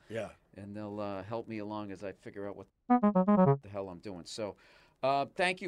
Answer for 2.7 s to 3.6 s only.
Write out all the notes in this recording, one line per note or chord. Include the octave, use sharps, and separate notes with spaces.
B3
G#3
F#3
G#3
F#3
C#3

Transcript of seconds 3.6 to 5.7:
the hell I'm doing. So uh, thank you